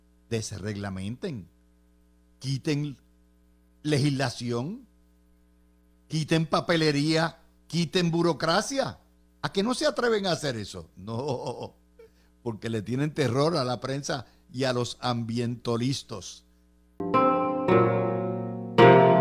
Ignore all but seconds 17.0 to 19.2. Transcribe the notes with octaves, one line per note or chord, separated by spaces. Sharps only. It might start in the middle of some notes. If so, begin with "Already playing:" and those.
Already playing: G2 F3
C4
A#2 F#3
C3 F3 A#3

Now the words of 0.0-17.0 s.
Desreglamenten, quiten legislación, quiten papelería, quiten burocracia. ¿A que no se atreven a hacer eso? No, porque le tienen terror a la prensa y a los ambientalistas.